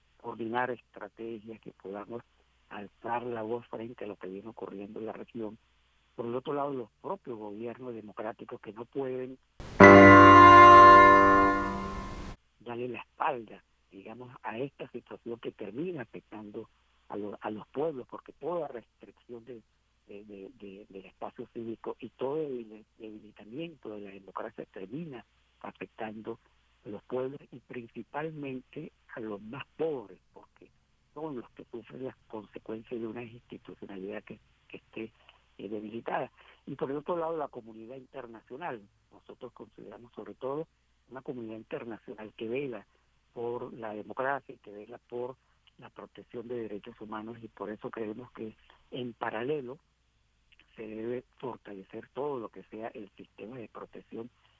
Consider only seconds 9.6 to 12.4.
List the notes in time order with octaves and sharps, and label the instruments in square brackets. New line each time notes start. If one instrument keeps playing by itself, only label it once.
[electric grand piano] G2 B6 [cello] F4